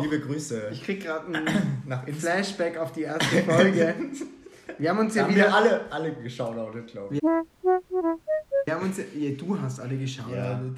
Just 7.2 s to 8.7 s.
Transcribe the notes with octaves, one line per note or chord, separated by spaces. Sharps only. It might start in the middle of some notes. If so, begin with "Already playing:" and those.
D#4
E4
F#4
F#4
E4
D#5
C#5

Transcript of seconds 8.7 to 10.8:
Wir haben uns ja, ja, du hast alle geschaut. Ja.